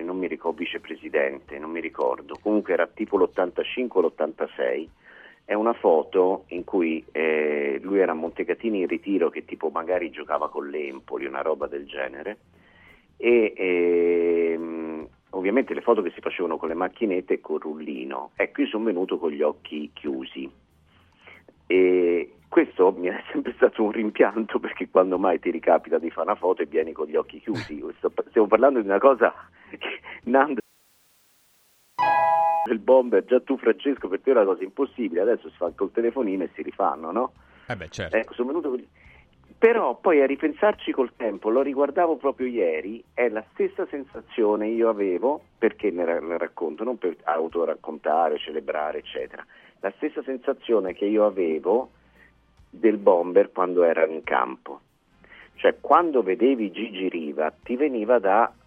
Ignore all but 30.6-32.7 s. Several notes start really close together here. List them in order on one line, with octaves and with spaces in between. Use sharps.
B5 G#5 E5